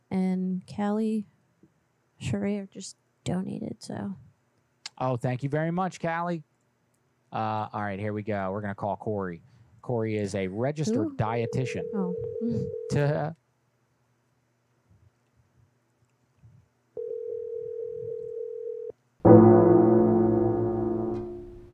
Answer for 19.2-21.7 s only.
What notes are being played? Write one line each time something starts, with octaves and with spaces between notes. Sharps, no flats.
A#1 A2 B4